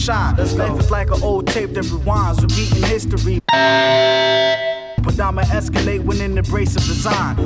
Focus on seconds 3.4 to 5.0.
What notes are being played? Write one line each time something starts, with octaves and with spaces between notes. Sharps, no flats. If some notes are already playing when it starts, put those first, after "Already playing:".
E5 A#5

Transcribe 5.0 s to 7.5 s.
but I'ma escalate when in the brace of design.